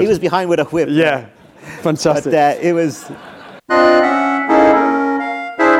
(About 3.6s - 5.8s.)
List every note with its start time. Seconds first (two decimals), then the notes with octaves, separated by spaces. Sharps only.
3.70 C4 D4 F4 D#5 C6 F#6
4.03 C#4 E5 F#5
4.48 A#3 C#4 D#4 E4 G#4 A4
4.75 C#4 A#4
5.20 F5
5.59 D4 E4 G#4 C5 E5